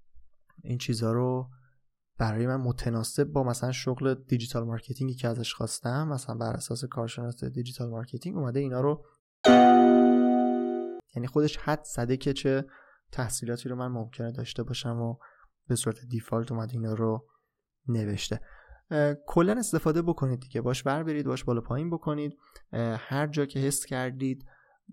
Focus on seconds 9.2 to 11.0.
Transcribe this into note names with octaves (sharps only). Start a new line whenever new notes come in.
B3 F4 G4 D#5 F#5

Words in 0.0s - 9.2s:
این چیزها رو برای من متناسب با مثلا شغل digital marketing ی که ازش خواستم مثلا بر اساس کارشناس digital marketing اومده اینا رو